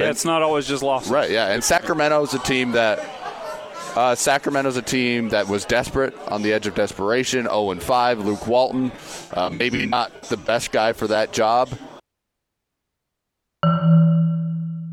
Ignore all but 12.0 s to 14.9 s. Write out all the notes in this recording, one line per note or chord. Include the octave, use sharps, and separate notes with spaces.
E3